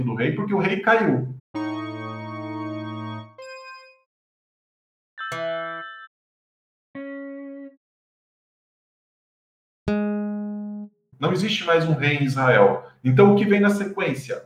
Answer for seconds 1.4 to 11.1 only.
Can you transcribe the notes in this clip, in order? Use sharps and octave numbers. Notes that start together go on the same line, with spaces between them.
A2 D#4 C#6
C5 D#7
E6 G6 A6
E3
C#4
G#3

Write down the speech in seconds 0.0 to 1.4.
do rei, porque o rei caiu.